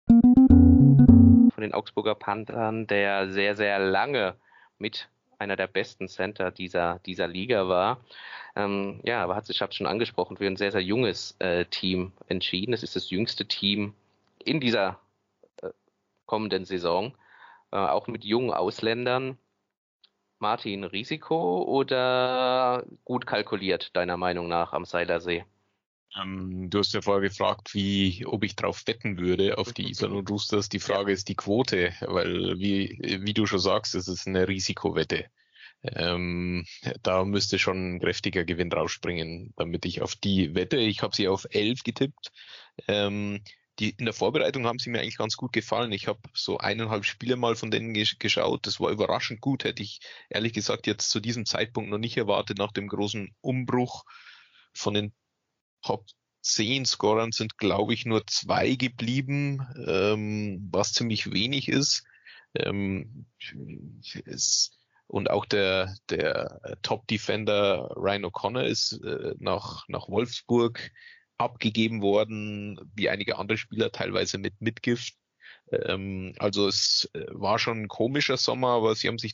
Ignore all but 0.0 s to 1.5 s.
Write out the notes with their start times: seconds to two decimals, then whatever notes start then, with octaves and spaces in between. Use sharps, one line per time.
0.10 A#3
0.24 B3
0.37 C4
0.50 E2 B3 C#4
0.80 C#3
0.99 B3
1.08 F#2 A#3 C4